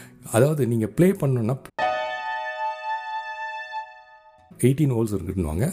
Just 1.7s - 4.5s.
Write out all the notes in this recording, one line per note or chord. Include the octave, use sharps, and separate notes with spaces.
D#5 F#5 A5